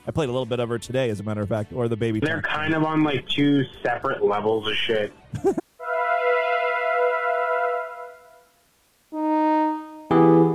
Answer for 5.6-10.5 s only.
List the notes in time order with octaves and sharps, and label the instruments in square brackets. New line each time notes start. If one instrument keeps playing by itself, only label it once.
[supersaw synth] B4 E5 F5
[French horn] D#4
[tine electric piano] E3 G4 G#4 [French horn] B3